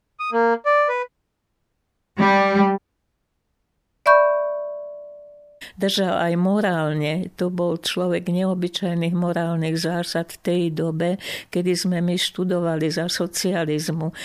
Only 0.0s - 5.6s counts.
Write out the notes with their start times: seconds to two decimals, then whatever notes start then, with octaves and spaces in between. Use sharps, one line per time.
0.20 D#6
0.32 A#3
0.66 D5
0.89 B4
2.18 G3
4.06 D5 E5 B5 C#6 G6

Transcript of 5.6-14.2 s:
držal aj morálne. To bol človek neobyčajných morálnych zásad v tej dobe, kedy sme my študovali za socializmu.